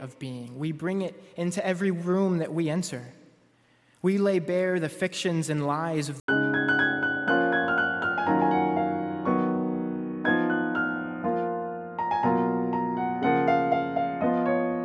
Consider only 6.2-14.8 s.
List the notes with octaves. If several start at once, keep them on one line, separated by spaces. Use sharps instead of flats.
C#3 G#3 D#4 F#6
G#6
F#6
G#6
F#6
F3 A#3 C#4 F4 F#6
G#6
F6
F#6
F6
G#5
D#3 F#3 A#3 C#4 F4 A#5
G#5
F#5
F5
D#3 F#3 B3 C#6
F3 B3 D#4 G#6
F#6
F6
F3 A#3 F4
A#5
G#5
B2 F#3 A#3 F4 A#5
A#5
F#5
C#3 F3 A#3 F#5
F5
F5
F5
F3 B3 F4 D#5
C#5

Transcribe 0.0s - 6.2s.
of being. We bring it into every room that we enter. We lay bare the fictions and lies of